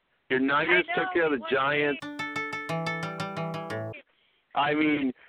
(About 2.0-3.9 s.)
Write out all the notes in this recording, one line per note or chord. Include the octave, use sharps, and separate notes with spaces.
D4
A4
A4
A4
E3
A4
G3
G3
E3
E3
A2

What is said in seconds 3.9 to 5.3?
game. I mean,